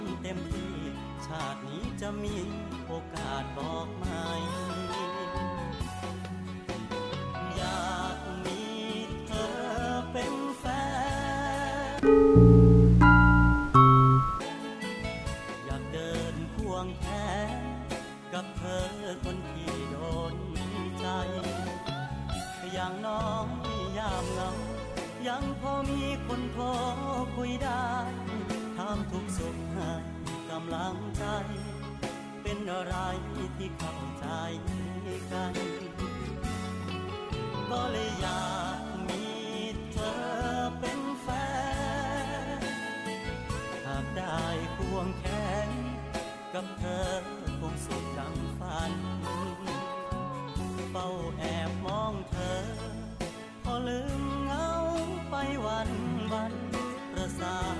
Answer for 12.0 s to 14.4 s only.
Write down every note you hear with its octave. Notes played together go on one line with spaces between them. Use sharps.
C#4 G#4 A4
A#1
D4 B5 F6
C3 C#6 E6